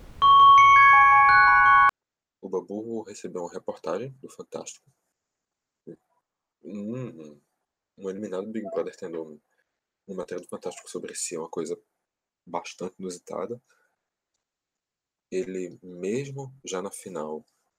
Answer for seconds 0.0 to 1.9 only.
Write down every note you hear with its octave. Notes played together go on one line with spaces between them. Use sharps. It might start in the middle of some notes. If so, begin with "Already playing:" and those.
C#6
C#6
C#7
G#6
G#5
G#5
F#6
B5
C#6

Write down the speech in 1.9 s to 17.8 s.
o Babu recebeu uma reportagem do Fantástico. Um, um eliminado do Big Brother tendo um, uma matéria do Fantástico sobre si, uma coisa bastante inusitada. Ele, mesmo já na final,